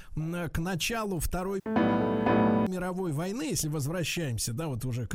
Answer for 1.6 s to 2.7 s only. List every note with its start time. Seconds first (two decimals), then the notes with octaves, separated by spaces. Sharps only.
1.66 A3
1.76 B1 A2 G3 B3
2.01 A3
2.26 B1 A2 G3 B3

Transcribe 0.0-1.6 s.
к началу Второй